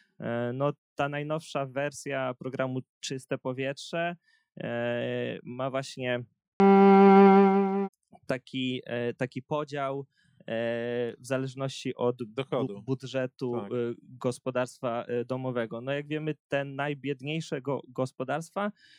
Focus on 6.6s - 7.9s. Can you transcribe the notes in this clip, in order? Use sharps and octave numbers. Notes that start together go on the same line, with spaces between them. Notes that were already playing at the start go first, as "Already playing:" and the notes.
Already playing: G3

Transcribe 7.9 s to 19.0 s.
taki, e, taki podział w zależności od Dochodu. budżetu tak. gospodarstwa domowego. No jak wiemy, te najbiedniejsze gospodarstwa